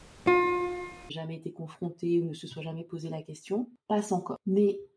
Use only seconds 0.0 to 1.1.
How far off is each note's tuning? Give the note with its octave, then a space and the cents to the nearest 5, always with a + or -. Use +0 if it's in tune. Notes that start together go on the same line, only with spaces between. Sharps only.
F4 +30